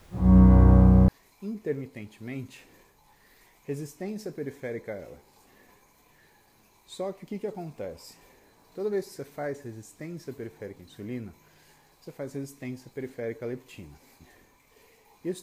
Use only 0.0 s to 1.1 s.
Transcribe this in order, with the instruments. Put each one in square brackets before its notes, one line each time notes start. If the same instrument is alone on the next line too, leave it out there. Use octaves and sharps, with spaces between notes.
[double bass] B1 F#2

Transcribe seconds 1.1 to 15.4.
intermitentemente resistência periférica a ela. Só que o que, que acontece? Toda vez que você faz resistência periférica à insulina, você faz resistência periférica à leptina. Isso